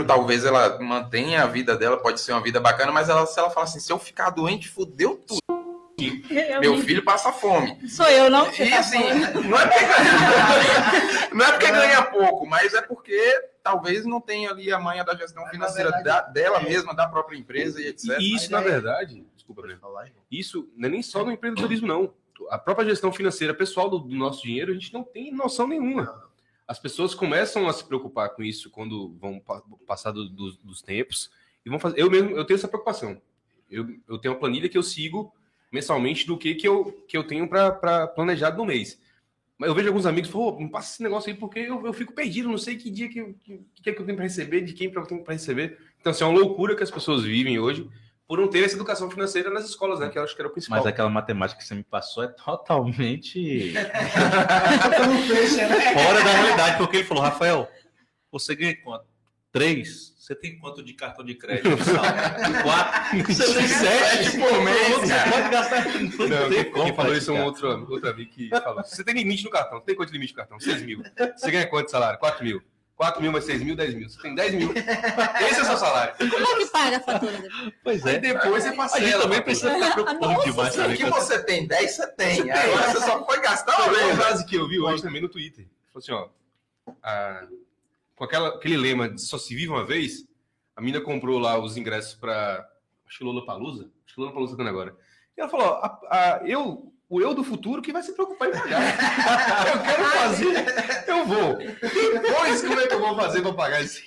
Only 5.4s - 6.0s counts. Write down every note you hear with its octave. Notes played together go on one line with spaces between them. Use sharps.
F4